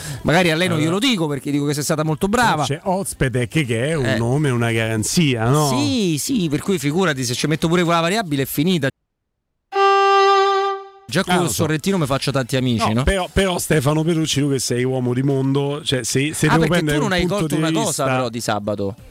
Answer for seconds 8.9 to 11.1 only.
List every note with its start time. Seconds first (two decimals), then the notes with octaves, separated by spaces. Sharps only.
9.74 G4